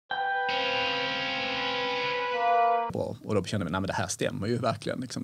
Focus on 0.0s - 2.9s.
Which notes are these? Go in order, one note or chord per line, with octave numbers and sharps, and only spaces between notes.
B4 G5
C4 C#4 F4
B4
A#3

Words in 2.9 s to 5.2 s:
bra. Och då kände vi att det här stämmer ju verkligen. Liksom,